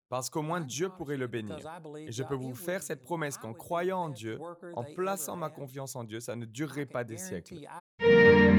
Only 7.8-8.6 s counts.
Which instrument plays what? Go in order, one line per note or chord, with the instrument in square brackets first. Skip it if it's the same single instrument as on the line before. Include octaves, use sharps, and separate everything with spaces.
[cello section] F2 D3 G3 A#3 A#4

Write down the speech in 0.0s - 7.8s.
parce qu'au moins Dieu pourrait le bénir. Et je peux vous faire cette promesse qu'en croyant en Dieu, en plaçant ma confiance en Dieu, ça ne durerait pas des siècles.